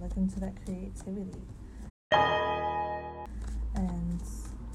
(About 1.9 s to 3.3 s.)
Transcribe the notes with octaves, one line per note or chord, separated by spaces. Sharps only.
D#1 D#5 G#5 B5 D#6 G7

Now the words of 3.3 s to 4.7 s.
and